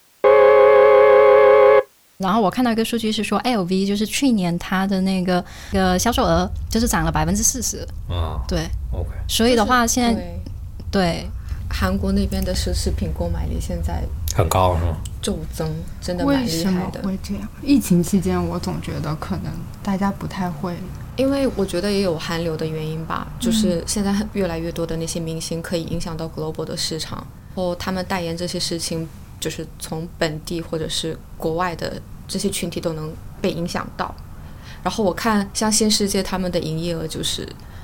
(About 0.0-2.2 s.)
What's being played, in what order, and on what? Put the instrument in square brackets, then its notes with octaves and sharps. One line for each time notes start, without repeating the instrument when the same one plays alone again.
[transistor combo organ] G#4 C5 C#5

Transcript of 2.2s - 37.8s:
然后我看到一个数据是说，LV 就是去年它的那个呃销售额就是涨了百分之四十。啊。对，，OK，所以的话，现在对。对韩国那边的奢侈品购买力现在很高是吗？骤增，真的蛮厉为什么害的。会这样？疫情期间，我总觉得可能大家不太会。因为我觉得也有韩流的原因吧，就是现在很越来越多的那些明星可以影响到 global 的市场，然后他们代言这些事情，就是从本地或者是国外的这些群体都能被影响到。然后我看像新世界他们的营业额就是